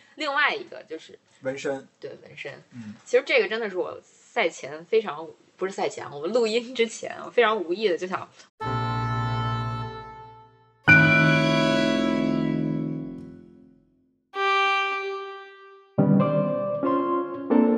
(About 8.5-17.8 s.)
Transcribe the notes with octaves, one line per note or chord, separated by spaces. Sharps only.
A#1 C3 A4
F1 D#3 E4 C#5 F#6 D7
G4
B2 D3 D#3 G3 B3 C#4
C5 D5 D6
C#4 F4 C5 C#5 C6
A#3 C4 D4 A4 A#4 A5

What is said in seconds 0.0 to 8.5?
另外一个就是纹身，对纹身，嗯，其实这个真的是我赛前非常不是赛前，我们录音之前，我非常无意的就想